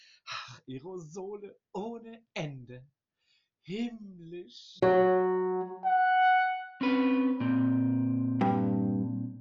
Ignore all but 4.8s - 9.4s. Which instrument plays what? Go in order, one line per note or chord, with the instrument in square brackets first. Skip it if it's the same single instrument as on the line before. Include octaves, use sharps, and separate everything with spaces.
[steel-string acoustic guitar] F#3
[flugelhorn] F#5
[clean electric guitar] C4 C#4 B4
A#2 C4
[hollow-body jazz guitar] G2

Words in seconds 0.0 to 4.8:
Ach, Aerosole ohne Ende. Himmlisch.